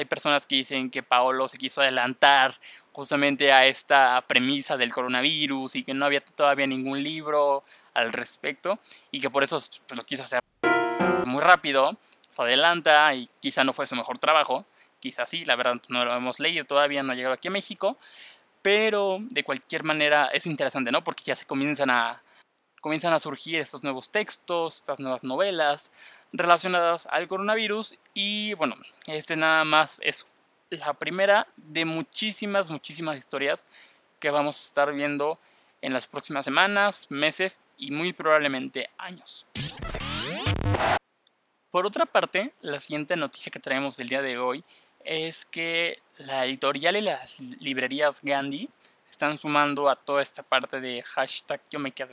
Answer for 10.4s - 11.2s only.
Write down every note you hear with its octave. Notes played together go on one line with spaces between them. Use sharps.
E4 F4 A#4 E5
F#2 F3